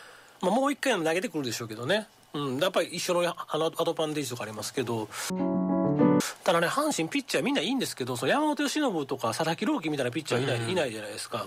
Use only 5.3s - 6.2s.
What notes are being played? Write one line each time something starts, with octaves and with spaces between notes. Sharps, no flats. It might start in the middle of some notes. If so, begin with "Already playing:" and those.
Already playing: F#3
C#4 E4
F#3
C#4 E4
D3
F#3 B3 D4